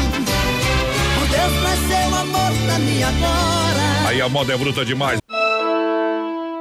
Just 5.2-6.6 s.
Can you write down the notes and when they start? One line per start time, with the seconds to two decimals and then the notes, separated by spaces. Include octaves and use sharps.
5.31 A3 E5 E6
5.62 E4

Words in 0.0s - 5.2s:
Por Deus, mas seu amor pra mim agora. Aí a moda é bruta demais.